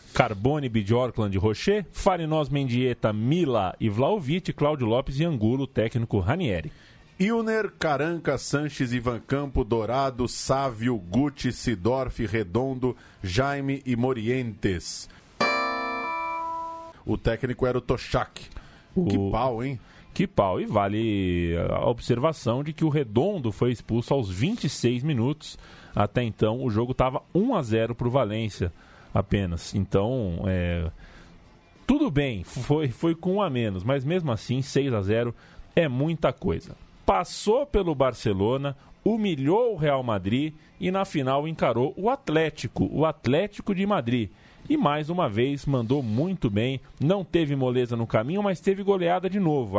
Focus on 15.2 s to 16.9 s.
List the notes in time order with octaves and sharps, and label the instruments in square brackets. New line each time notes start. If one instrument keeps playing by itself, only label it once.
[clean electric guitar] A#3 C4 E4 [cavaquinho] D5
[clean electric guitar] E4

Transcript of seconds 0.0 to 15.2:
Carbone, Bjorkland, Rocher, Farinós, Mendieta, Mila e Vlaovic, Cláudio Lopes e Angulo, técnico Ranieri. Ilner, Caranca, Sanches, Ivan Campo, Dourado, Sávio, Guti, Sidorf, Redondo, Jaime e Morientes.